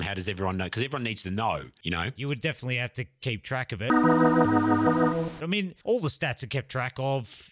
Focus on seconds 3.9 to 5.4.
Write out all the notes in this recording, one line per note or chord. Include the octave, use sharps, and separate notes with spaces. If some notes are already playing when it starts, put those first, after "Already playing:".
Already playing: B3 D#4
E3
G#2
E3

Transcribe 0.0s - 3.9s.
How does everyone know? Because everyone needs to know, you know. You would definitely have to keep track of it.